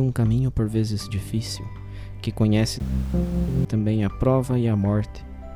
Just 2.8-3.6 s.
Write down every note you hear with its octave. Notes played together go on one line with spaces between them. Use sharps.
C2
F3
C3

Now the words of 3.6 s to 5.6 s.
também a prova e a morte,